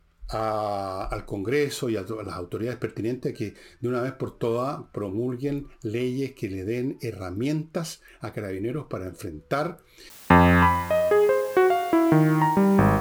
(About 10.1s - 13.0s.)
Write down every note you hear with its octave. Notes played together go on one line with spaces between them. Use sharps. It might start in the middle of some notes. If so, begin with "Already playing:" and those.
F2
B5
D#5
G#4
C5
F#4
F5
E4
D#3
A#5
G3
G#1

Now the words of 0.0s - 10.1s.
al Congreso y a, las autoridades pertinentes que de una vez por todas promulguen leyes que le den herramientas a carabineros para enfrentar,